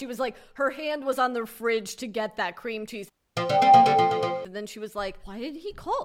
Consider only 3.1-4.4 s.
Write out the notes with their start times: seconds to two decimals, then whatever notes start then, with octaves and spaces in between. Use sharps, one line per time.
3.37 F3
3.49 D3 G3
3.62 G3 C4
3.74 F3 A#3
3.86 D3 G3
3.99 F3
4.11 F3
4.23 F3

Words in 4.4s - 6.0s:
And then she was like, why did he call?